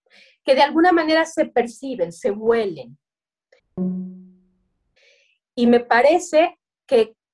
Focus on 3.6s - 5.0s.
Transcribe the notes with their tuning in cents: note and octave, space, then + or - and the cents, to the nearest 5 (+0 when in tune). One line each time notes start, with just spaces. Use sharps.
F#3 +0 F4 +45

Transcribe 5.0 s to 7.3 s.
Y me parece que